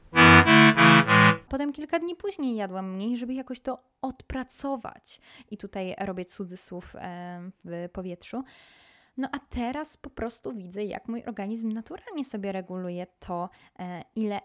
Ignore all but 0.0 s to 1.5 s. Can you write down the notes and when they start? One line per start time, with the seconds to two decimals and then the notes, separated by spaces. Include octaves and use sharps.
0.15 F#2 E3 B3 E4
0.44 D3 A3 E4
0.76 C#3 E3 A3 E4
1.05 A2 E3 G#3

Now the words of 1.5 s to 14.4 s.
potem kilka dni później jadłam mniej, żeby jakoś to odpracować. I tutaj robię cudzysłów w powietrzu. No a teraz po prostu widzę, jak mój organizm naturalnie sobie reguluje to, e, ile